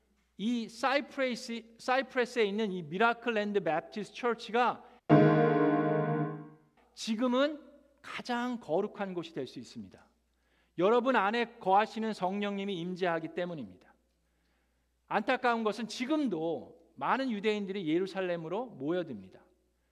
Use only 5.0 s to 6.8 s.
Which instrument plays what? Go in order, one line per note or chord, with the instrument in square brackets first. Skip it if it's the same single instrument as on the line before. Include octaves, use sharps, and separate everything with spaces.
[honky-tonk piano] D3 D#3 G#3 A#3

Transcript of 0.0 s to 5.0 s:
이 사이프레스 사이프레스에 있는 이 Miracle Land Baptist Church가